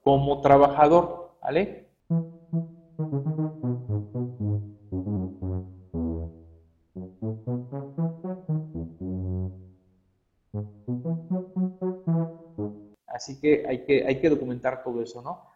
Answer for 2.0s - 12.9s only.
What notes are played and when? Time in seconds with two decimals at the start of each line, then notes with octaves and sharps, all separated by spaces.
2.10 E3
2.53 E3
2.99 D#3
3.12 C#3
3.25 D#3
3.38 D#3
3.63 B2
3.88 G#2
4.14 B2
4.40 G#2
4.92 F#2
5.06 G#2
5.16 F#2
5.42 F#2
5.93 E2
6.96 F#2
7.22 A2
7.47 B2
7.72 C#3
7.98 E3
8.24 F#3
8.49 D#3
8.74 E2
9.00 F#2
10.54 G#2
10.88 B2
11.05 E3
11.30 F#3
11.56 F#3
11.81 F#3
12.07 E3
12.58 G#2